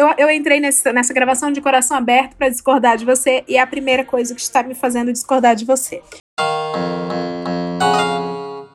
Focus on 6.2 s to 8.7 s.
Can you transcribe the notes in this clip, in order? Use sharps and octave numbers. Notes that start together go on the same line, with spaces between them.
D#3 F5
F2
F2
F2
C#3 F#5
D#5
F5